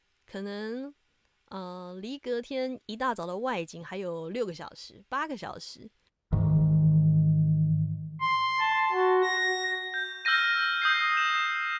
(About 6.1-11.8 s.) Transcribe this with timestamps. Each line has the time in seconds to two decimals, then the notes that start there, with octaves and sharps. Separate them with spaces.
6.32 G#2 D#3 E3
8.20 C6
8.60 A5
8.92 F#4
9.23 A#6
9.94 G6
10.25 E6 F6 G6 A#6 D#7
10.82 D#6 G6 C7
11.17 E7